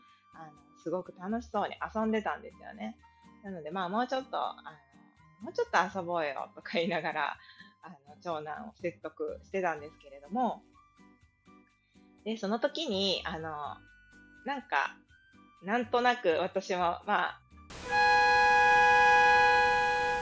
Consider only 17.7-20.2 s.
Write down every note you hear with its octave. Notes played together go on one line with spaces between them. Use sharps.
B4 G#5